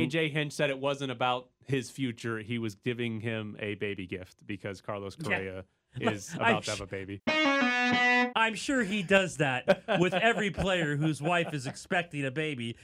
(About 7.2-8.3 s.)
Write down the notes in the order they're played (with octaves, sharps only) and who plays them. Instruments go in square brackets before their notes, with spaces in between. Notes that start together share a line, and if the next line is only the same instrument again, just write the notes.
[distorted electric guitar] D#4
C#4
B3
B3